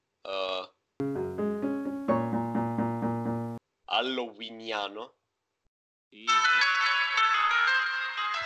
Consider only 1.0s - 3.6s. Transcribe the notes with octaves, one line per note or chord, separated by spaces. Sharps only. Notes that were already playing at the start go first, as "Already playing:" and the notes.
Already playing: C#3
F#2
G#3
C#4
C#4
A#2 C#5 C#6
A#2
A#2
A#2
A#2
A#2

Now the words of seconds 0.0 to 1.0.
eh,